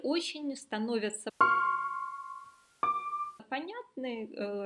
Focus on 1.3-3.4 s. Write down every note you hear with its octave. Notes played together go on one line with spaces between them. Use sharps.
C6 C#6 F6
D6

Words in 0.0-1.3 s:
очень становятся